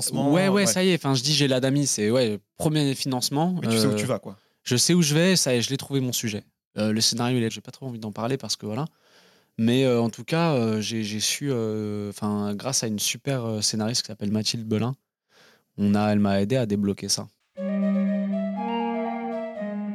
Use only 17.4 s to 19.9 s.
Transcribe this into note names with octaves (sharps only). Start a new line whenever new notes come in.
G3 C#5
D#5
D#5
C#5
D#5
E5
A#3 G#5
A#5
G#5
E5
G5
E5
G#3 D#5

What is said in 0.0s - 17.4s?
Ouais, ouais, ça y est. Enfin, je dis j'ai l'Adami, c'est ouais, premier financement. Mais tu sais où tu vas, quoi. Je sais où je vais, ça y est, je l'ai trouvé mon sujet. Euh, le scénario, j'ai pas trop envie d'en parler parce que voilà. Mais euh, en tout cas, euh, j'ai su, enfin, grâce à une super scénariste qui s'appelle Mathilde Belin, on a, elle m'a aidé à débloquer ça.